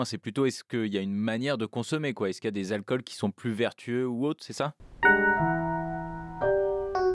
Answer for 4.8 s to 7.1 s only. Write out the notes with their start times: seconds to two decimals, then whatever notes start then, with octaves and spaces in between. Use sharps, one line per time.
5.03 G3 G#3 D4 F#5 A#5
5.37 E3 E5
6.41 G4 D5 G6
6.95 F#4